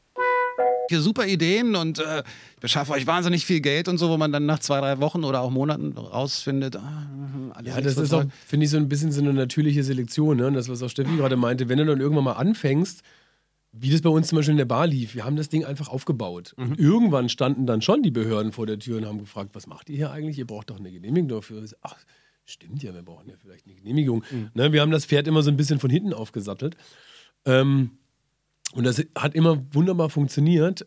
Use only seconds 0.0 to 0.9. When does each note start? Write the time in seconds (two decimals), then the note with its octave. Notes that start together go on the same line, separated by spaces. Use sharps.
0.17 F#4 B4
0.58 B4 D#5 F#5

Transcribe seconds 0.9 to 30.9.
hier super Ideen und äh, ich beschaffe euch wahnsinnig viel Geld und so, wo man dann nach zwei, drei Wochen oder auch Monaten rausfindet, ah, alles Ja, das so ist toll. auch, finde ich, so ein bisschen so eine natürliche Selektion. Ne? Und das, was auch Steffi gerade meinte, wenn du dann irgendwann mal anfängst, wie das bei uns zum Beispiel in der Bar lief, wir haben das Ding einfach aufgebaut. Und irgendwann standen dann schon die Behörden vor der Tür und haben gefragt, was macht ihr hier eigentlich? Ihr braucht doch eine Genehmigung dafür. Ach, stimmt ja, wir brauchen ja vielleicht eine Genehmigung. Ne? Wir haben das Pferd immer so ein bisschen von hinten aufgesattelt. Ähm, und das hat immer wunderbar funktioniert.